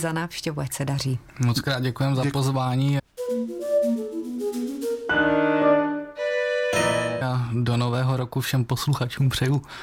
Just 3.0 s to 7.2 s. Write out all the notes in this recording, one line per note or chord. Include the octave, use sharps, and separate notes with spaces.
B4
A#3
F4
D5
A#3
A4
E4
B3
G#4
B3
C#4
A#4
D#3 D4 F#6
D5
B4 D5
A#2 E3 E4 D#5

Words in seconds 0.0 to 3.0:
za návštěvu, ať se daří. Moc krát děkujem za pozvání